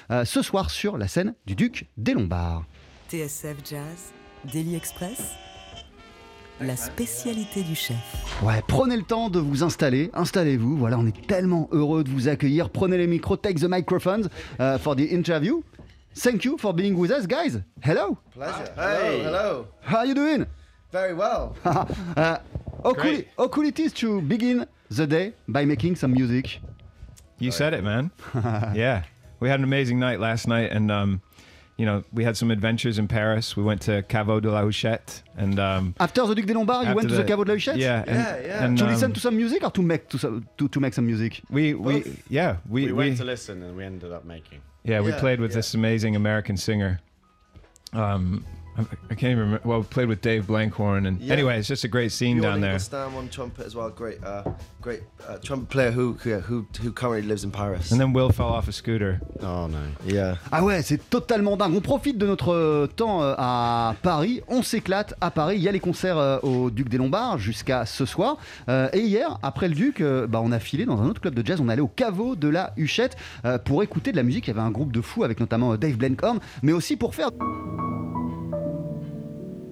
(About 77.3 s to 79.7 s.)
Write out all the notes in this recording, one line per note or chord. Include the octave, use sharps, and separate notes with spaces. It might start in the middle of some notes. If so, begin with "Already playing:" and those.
Already playing: E1
G#2 C#6
A1
C#6
G#2
E2 B5
E2
D5
D3
A3
A3
F#3